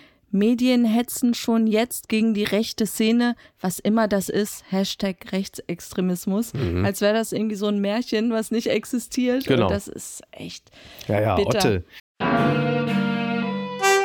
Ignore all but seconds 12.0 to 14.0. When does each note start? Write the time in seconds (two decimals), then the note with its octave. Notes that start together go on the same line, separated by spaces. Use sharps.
12.21 B1 E2 C#3 A#3
12.38 G#2 D3 B4
12.87 G3 A#3
13.43 B4
13.82 G4